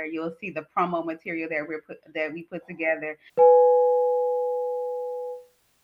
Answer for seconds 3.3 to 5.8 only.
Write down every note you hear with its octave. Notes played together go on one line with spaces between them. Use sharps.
B4 G#5